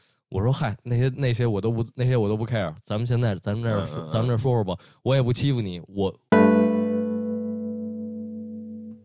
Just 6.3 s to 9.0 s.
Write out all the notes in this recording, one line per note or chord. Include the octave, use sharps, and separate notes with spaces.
G2 A3 B4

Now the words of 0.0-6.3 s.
我说嗨，那些那些我都不那些我都不 care。咱们现在咱们这儿咱们这儿说说吧，我也不欺负你。我